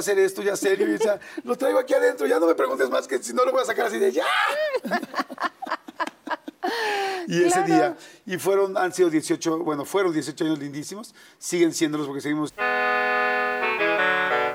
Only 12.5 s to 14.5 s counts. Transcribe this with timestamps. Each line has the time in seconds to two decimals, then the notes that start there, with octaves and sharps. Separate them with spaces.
12.58 G#3 B3
13.61 F#3 A3
13.79 E3 G#3
13.96 D3 F#3
14.30 B2 D3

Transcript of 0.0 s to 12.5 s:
ser esto ya serio. Y decía, lo traigo aquí adentro, ya no me preguntes más que si no lo voy a sacar así de ya. Y ese Claro. día, y fueron, han sido 18, bueno, fueron 18 años lindísimos, siguen siéndolos porque seguimos